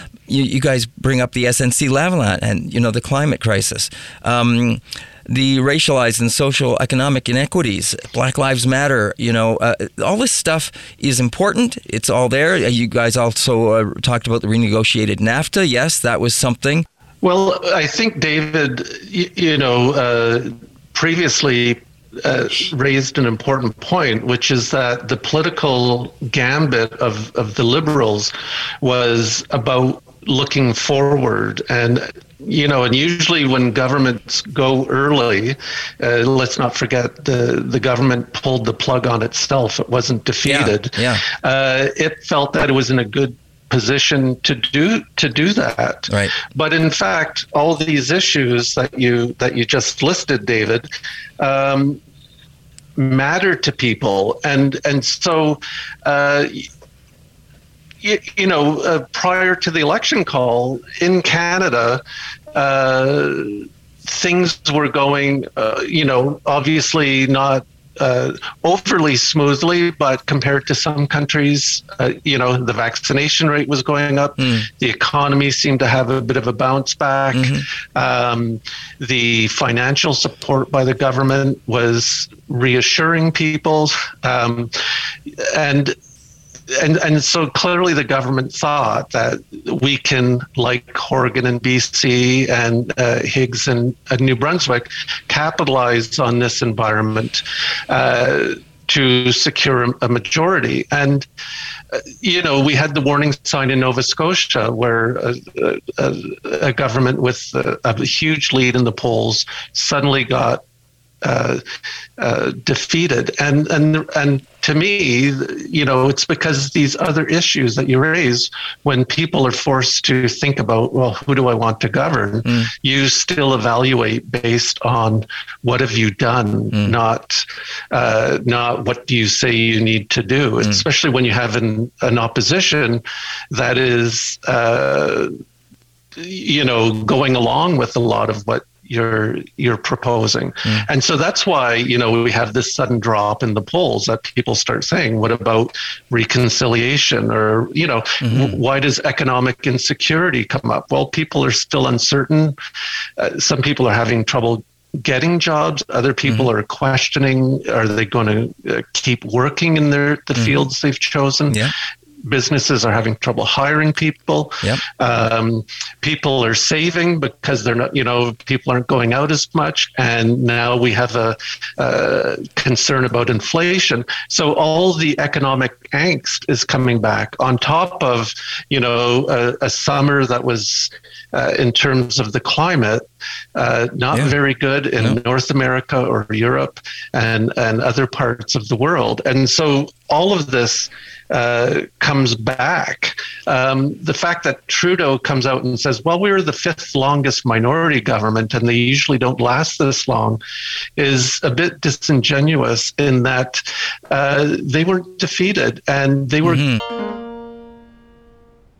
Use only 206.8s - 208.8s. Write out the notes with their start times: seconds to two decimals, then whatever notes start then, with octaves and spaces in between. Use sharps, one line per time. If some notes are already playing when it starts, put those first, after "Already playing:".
Already playing: A#4 D5 F5 A#5 D6
206.89 A#3
206.99 G#3
207.08 A#3